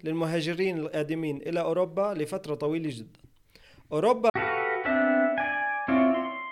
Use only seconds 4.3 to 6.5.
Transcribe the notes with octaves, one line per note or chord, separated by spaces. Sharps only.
F#4 G4 A4 B4 F5
B3 C4 D4 E5
D5 G#5
C4 E4 F4 C#5 D5
C6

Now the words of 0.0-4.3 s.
للمهاجرين القادمين إلى أوروبا لفترة طويلة جدا أوروبا